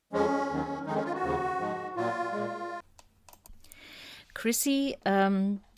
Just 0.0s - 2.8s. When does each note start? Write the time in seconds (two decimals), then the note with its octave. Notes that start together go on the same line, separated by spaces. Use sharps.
0.13 F2 F3 G#3 C#4
0.50 D#2 D#3 F#3
0.86 F2 D#3 G#3 D#4
0.96 C#4
1.04 F4
1.14 F#4
1.22 D#2 C#3 F3
1.59 G#2 F3 G#3
1.96 A#2 F#3 F4
2.32 A#2 G#3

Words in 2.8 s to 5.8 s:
Chrissy ähm,